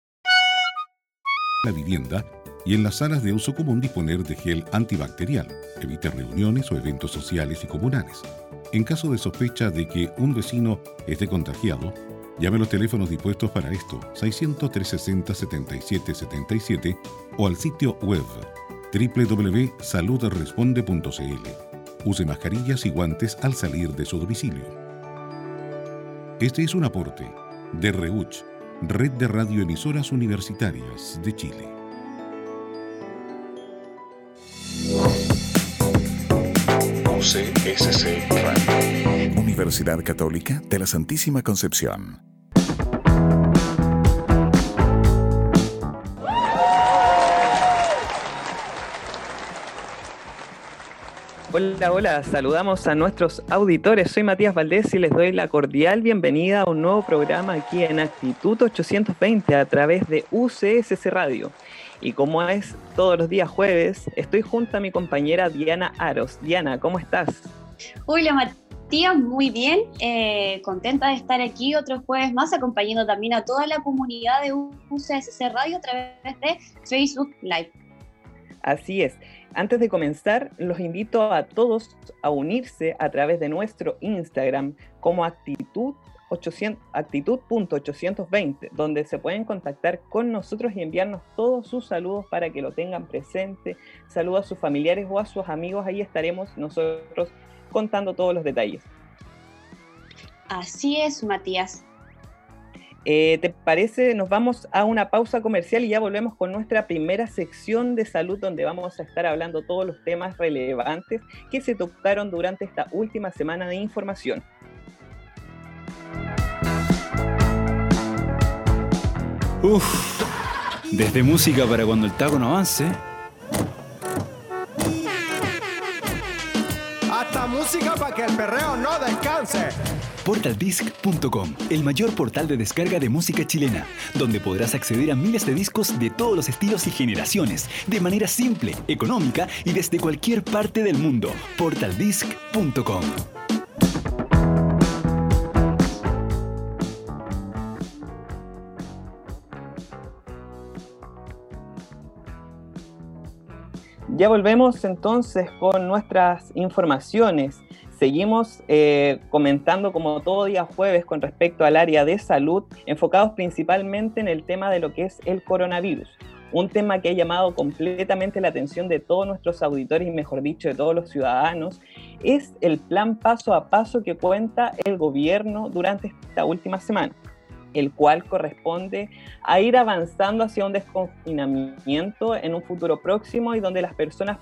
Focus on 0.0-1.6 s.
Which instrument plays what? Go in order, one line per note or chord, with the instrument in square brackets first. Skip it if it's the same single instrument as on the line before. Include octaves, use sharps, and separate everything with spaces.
[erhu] F#5 [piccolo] F#6
[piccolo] F6
D#6
C#6
D#6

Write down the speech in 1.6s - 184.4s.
la vivienda y en las salas de uso común disponer de gel antibacterial. Evite reuniones o eventos sociales y comunales. En caso de sospecha de que un vecino esté contagiado, llame a los teléfonos dispuestos para esto 600-360-7777 o al sitio web www.saludresponde.cl. Use mascarillas y guantes al salir de su domicilio. Este es un aporte de REUCH, Red de Radioemisoras Universitarias de Chile. UCSC Radio. Universidad Católica de la Santísima Concepción. Hola, hola, saludamos a nuestros auditores. Soy Matías Valdés y les doy la cordial bienvenida a un nuevo programa aquí en Actitud 820 a través de UCSC Radio. Y como es todos los días jueves, estoy junto a mi compañera Diana Aros. Diana, ¿cómo estás? Hola Matías, muy bien. Eh, contenta de estar aquí otro jueves más, acompañando también a toda la comunidad de UCSC Radio a través de Facebook Live. Así es. Antes de comenzar, los invito a todos a unirse a través de nuestro Instagram como actitud actitud.820, donde se pueden contactar con nosotros y enviarnos todos sus saludos para que lo tengan presente. Saludos a sus familiares o a sus amigos, ahí estaremos nosotros contando todos los detalles. Así es, Matías. Eh, ¿Te parece? Nos vamos a una pausa comercial y ya volvemos con nuestra primera sección de salud donde vamos a estar hablando todos los temas relevantes que se tocaron durante esta última semana de información. Uf, desde música para cuando el taco no avance. Hasta música para que el perreo no descanse. Portaldisc.com, el mayor portal de descarga de música chilena, donde podrás acceder a miles de discos de todos los estilos y generaciones, de manera simple, económica y desde cualquier parte del mundo. Portaldisc.com. Ya volvemos entonces con nuestras informaciones. Seguimos eh, comentando como todo día jueves con respecto al área de salud, enfocados principalmente en el tema de lo que es el coronavirus. Un tema que ha llamado completamente la atención de todos nuestros auditores y mejor dicho de todos los ciudadanos, es el plan paso a paso que cuenta el gobierno durante esta última semana el cual corresponde a ir avanzando hacia un desconfinamiento en un futuro próximo y donde las personas